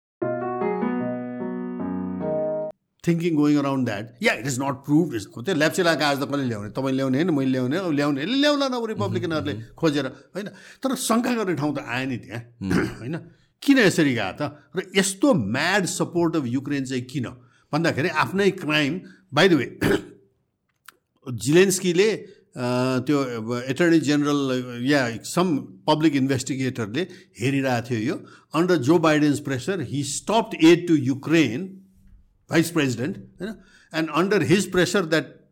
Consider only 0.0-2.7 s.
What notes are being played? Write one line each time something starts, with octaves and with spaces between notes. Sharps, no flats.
B2 F4
F#4
F#3 G#4
B3
B2
F#3
F#2
D#3 G#3